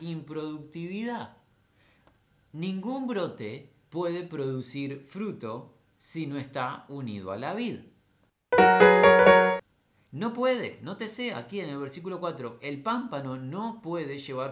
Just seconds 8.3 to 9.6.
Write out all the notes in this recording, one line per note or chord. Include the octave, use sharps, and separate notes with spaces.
B4
F#3 F#4 A#4
F#3 G#4 B4
F#3 A#4 C#5
B4
F#3 A#4 C#5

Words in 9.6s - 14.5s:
No puede, no te sé, aquí en el versículo 4, el pámpano no puede llevar